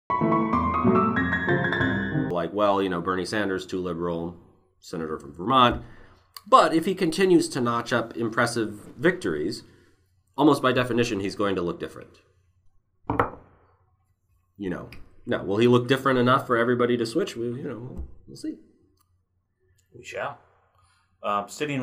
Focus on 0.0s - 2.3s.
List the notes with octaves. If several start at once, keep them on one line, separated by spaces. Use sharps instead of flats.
B5 C#6
E3 A3
B5 C#6
E2 C6 D6
C#6 D#6
B2 F#3 A3
D6 E6
F2 G#6 A#6
G#6 A#6
C#3 F3 G6 A6
G#6
A6
C2 F#6 G#6
C3 D#3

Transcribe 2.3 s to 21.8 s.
like, well, you know, Bernie Sanders too liberal, senator from Vermont. But if he continues to notch up impressive victories, almost by definition, he's going to look different. You know, now will he look different enough for everybody to switch? We, you know, we'll see. We shall. Uh, sitting